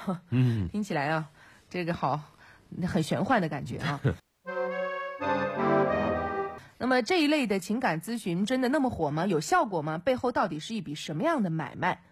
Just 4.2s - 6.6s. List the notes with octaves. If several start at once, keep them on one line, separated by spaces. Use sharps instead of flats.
F#3 C5
C#5
G2 C#3 D4 C5 A5 D#6
D3 G3 A#3 C4 E4 G4
E2 G#2 D#5
G4